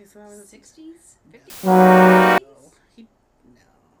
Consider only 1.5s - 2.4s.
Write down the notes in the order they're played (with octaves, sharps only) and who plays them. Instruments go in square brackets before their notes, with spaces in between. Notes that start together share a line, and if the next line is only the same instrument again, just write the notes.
[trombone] F#3 [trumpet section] G3 A#3 D#4 F#4 B4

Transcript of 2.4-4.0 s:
No, he no,